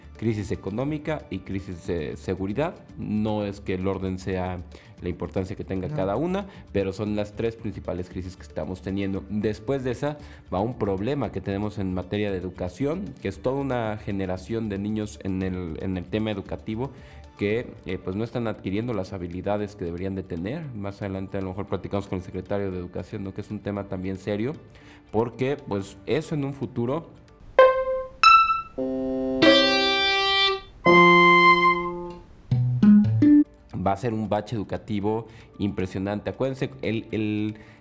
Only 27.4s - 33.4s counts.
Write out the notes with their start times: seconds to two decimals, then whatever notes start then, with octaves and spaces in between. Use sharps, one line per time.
27.59 C5
28.23 E6
28.78 C3
29.43 E4 G4 C#5
30.86 F3 C6
32.51 B2
32.83 G#3
33.04 A2
33.22 D4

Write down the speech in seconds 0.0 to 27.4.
crisis económica y crisis de seguridad. No es que el orden sea la importancia que tenga cada una, pero son las tres principales crisis que estamos teniendo. Después de esa va un problema que tenemos en materia de educación, que es toda una generación de niños en el, en el tema educativo que eh, pues no están adquiriendo las habilidades que deberían de tener. Más adelante a lo mejor platicamos con el secretario de Educación, ¿no? que es un tema también serio, porque pues eso en un futuro